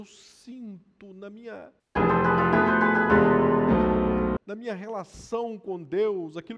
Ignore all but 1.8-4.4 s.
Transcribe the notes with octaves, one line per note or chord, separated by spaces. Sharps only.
F1 F2 E3 G#4 B4
A4 C5
G#4 B4
F4 A4
B2 A3 E4 G#4 B4
A4 C5
G#4 B4
G#4 B4
E1 E2 C3 G#3 F4 A4
B1 B2 A3 C4